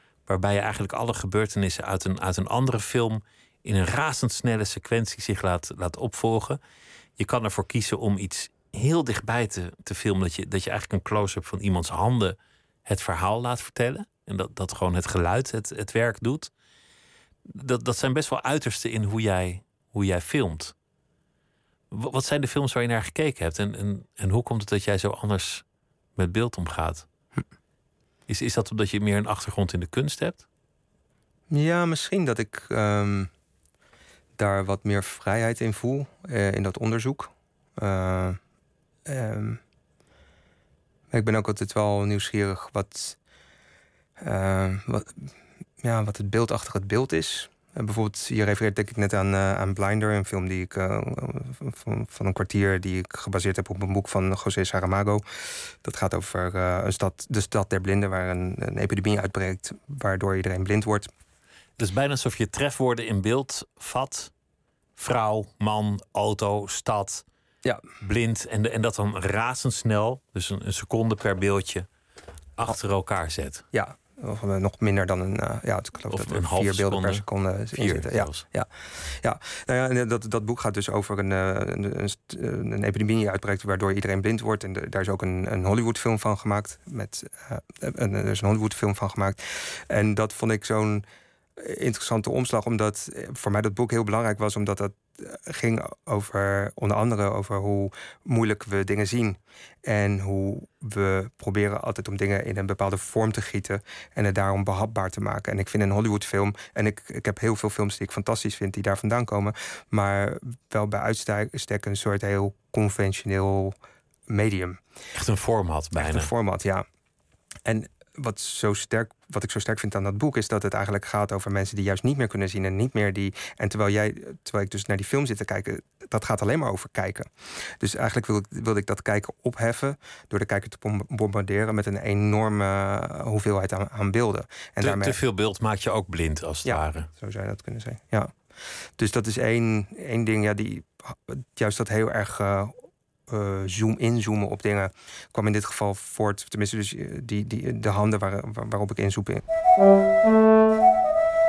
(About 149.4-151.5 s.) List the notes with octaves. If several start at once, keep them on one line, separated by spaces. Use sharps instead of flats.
E5
F#5
G3 E5
A3
E5
F#5
E5
D#5
E5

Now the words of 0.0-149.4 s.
Waarbij je eigenlijk alle gebeurtenissen uit een, uit een andere film in een razendsnelle sequentie zich laat, laat opvolgen. Je kan ervoor kiezen om iets heel dichtbij te, te filmen. Dat je, dat je eigenlijk een close-up van iemands handen het verhaal laat vertellen. En dat, dat gewoon het geluid het, het werk doet. Dat, dat zijn best wel uitersten in hoe jij, hoe jij filmt. Wat zijn de films waar je naar gekeken hebt? En, en, en hoe komt het dat jij zo anders met beeld omgaat? Is, is dat omdat je meer een achtergrond in de kunst hebt? Ja, misschien dat ik um, daar wat meer vrijheid in voel uh, in dat onderzoek. Uh, um, ik ben ook altijd wel nieuwsgierig wat wat, ja, wat het beeld achter het beeld is. Uh, bijvoorbeeld, je refereert denk ik net aan, uh, aan Blinder, een film die ik van, van, een kwartier die ik gebaseerd heb op een boek van José Saramago. Dat gaat over een stad, de stad der blinden, waar een, een epidemie uitbreekt, waardoor iedereen blind wordt. Het is bijna alsof je trefwoorden in beeld vat. Vrouw, man, auto, stad, ja. blind. En, en dat dan razendsnel, dus een, een seconde per beeldje, achter elkaar zet. Ja, of nog minder dan een, uh, ja, ik geloof of dat er vier beelden per seconde vier, zitten. Ja, ja, ja. Nou ja, dat, dat boek gaat dus over een, een, een, een epidemie uitbreekt waardoor iedereen blind wordt. En de, daar is ook een, een Hollywood-film van gemaakt. Met, uh, een, er is een Hollywood-film van gemaakt. En dat vond ik zo'n interessante omslag, omdat voor mij dat boek heel belangrijk was, omdat dat ging over onder andere over hoe moeilijk we dingen zien. En hoe we proberen altijd om dingen in een bepaalde vorm te gieten en het daarom behapbaar te maken. En ik vind een Hollywoodfilm, en ik, ik heb heel veel films die ik fantastisch vind die daar vandaan komen, maar wel bij uitstek een soort heel conventioneel medium. Echt een format bijna. Echt een format, ja. En wat, zo sterk, wat ik zo sterk vind aan dat boek is dat het eigenlijk gaat over mensen die juist niet meer kunnen zien en niet meer die. En terwijl jij, terwijl ik dus naar die film zit te kijken, dat gaat alleen maar over kijken. Dus eigenlijk wilde ik, wilde ik dat kijken opheffen door de kijker te bombarderen met een enorme hoeveelheid aan, aan beelden. En te, daarmee... te veel beeld maakt je ook blind als het ja, ware. Zo zou je dat kunnen zeggen. Ja. Dus dat is één, één ding, ja, die juist dat heel erg uh, uh, zoom inzoomen op dingen kwam in dit geval voort. Tenminste, dus die, die, de handen waar, waar, waarop ik inzoom